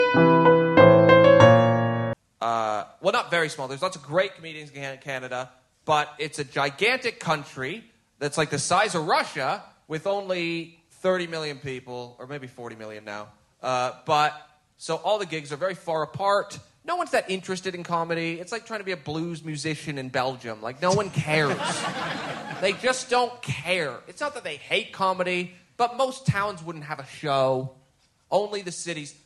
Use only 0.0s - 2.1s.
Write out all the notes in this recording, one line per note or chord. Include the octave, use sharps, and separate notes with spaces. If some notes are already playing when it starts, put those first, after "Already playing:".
Already playing: B4
C3 E3
B4
A2 E3 C5
C5
C#5
A#2 C#5